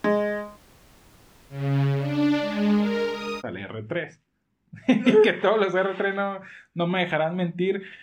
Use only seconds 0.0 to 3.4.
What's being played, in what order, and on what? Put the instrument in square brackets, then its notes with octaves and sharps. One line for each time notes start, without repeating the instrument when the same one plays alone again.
[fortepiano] G#3
[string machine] C#3
D4
G#3
A#4
D#6